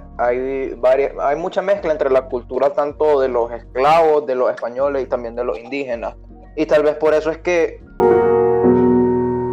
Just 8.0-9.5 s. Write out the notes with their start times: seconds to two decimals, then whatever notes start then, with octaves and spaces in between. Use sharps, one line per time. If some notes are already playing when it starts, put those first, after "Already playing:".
Already playing: E2 B2 F#3 A#3 F#4 G#4 A#4
8.11 F#4
8.63 E2 B2 F#3